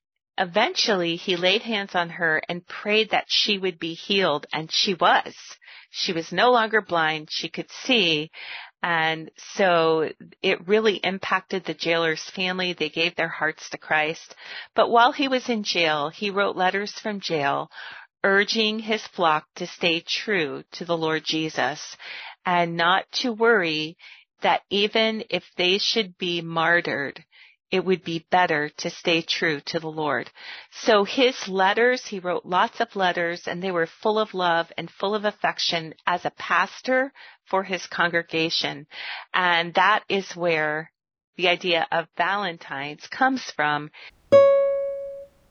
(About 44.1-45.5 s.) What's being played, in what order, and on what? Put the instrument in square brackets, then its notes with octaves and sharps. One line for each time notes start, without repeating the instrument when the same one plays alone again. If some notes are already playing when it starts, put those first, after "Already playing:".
[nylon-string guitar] C#5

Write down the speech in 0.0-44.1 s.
Eventually, he laid hands on her and prayed that she would be healed, and she was. She was no longer blind, she could see, and so it really impacted the jailer's family. They gave their hearts to Christ. But while he was in jail, he wrote letters from jail urging his flock to stay true to the Lord Jesus and not to worry that even if they should be martyred, it would be better to stay true to the Lord. So his letters, he wrote lots of letters and they were full of love and full of affection as a pastor for his congregation. And that is where the idea of Valentine's comes from,